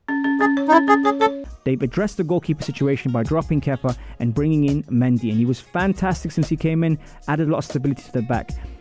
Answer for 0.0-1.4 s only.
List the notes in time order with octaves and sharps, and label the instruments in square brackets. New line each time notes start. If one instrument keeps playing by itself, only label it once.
[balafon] C#4
C#4
[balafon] C#4 [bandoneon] G#4
[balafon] C#5
[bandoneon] D#4
[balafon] C#4 [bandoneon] E4
[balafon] C#4 [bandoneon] G#4
[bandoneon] G#4 [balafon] C#5
[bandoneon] A4 [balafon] C#5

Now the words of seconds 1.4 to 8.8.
They've addressed the goalkeeper situation by dropping Kepa and bringing in Mendy, and he was fantastic since he came in, added a lot of stability to the back.